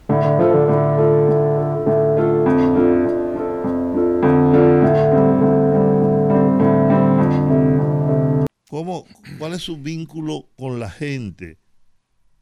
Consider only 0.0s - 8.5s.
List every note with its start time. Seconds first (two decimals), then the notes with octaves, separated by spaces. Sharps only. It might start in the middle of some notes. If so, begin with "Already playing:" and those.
0.09 A2 D3
0.25 D3
0.39 F3 A3 F4 A4
0.54 D3
0.68 A2 D3
0.97 A3 F4 A4
1.28 A2
1.57 A3 F4 A4
1.86 A2 D3
2.17 A3 F4 A4
2.46 F2
2.75 F3 D4 F4 A4
3.05 F2
3.34 F3 D4 F4 A4
3.64 F2
3.94 F3 D4 F4 A4
4.23 F2 D3
4.53 F3 D4 F4 A4
4.82 A2
5.12 G3 C4
5.41 A2 D3
5.71 G3 C4
6.01 A2
6.30 G3 C4
6.60 A2 D3
6.90 G3 C4
7.18 F2
7.49 C3 A3
7.79 F2
8.08 C3 A3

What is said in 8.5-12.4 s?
cómo, ¿Cuál es su vínculo con la gente